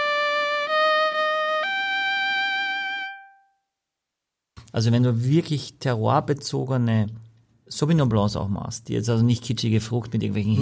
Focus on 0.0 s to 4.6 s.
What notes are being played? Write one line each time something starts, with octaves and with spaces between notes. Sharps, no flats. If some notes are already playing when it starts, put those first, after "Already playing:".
Already playing: D5
D#5
D#5
G5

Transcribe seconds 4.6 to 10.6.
Also wenn du wirklich terroirbezogene Sauvignon Blancs auch machst, die jetzt also nicht kitschige Frucht mit irgendwelchen mhm.